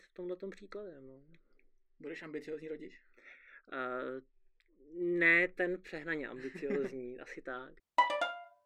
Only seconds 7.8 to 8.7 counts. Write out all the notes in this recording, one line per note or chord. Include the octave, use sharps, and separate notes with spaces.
B5
D5
F5